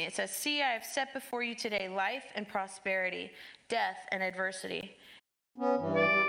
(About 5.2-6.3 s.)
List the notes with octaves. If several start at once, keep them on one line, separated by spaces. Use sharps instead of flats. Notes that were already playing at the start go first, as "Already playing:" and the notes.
B3 C#4
G2 E3
D5
G3